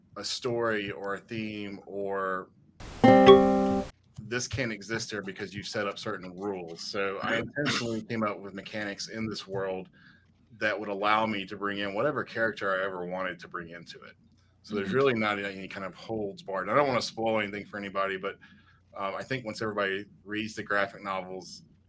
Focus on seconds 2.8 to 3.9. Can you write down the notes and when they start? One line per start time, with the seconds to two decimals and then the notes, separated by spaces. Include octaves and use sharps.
3.04 G3 C4
3.27 G4 C#6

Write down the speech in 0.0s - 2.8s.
a story or a theme or